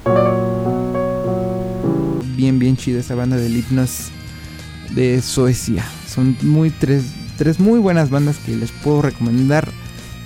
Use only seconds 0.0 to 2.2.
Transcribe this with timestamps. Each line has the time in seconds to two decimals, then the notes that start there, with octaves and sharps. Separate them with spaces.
0.06 A#2 F#3 C#5
0.16 D5
0.25 C#5
0.65 B2 F#3
0.94 C#5
1.24 A#2 F#3
1.83 C#3 E3 G3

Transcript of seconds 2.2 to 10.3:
bien, bien chido esa banda del Hypnosis de Suecia. Son muy tres, tres muy buenas bandas que les puedo recomendar